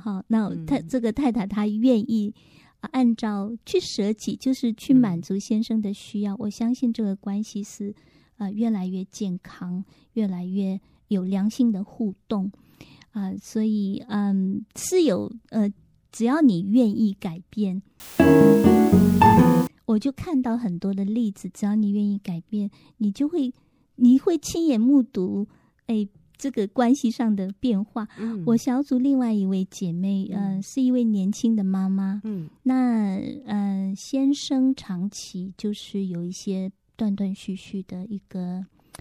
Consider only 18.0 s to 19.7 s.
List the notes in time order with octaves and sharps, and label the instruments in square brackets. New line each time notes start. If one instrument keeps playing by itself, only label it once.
[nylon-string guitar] D#3 C#4 [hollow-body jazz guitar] E4
[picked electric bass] G#3
[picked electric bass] A3 [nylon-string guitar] D4 F#4
[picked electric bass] F#1 F#3 A#3 [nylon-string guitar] G#3
[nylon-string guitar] A2 [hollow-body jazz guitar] G#4 A5
[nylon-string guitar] E3 [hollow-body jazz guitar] F3 B3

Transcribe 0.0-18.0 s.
哈，那他这个太太她愿意。按照去舍己，就是去满足先生的需要。嗯、我相信这个关系是呃越来越健康，越来越有良性的互动啊、呃。所以嗯，是有呃，只要你愿意改变，